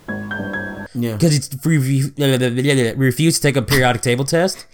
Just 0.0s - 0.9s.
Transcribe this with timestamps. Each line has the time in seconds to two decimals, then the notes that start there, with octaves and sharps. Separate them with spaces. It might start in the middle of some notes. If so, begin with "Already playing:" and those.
0.08 G#1 G#6
0.31 G6
0.39 G2
0.53 G#6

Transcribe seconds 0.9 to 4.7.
Yeah. because it's re- refused to take a periodic table test.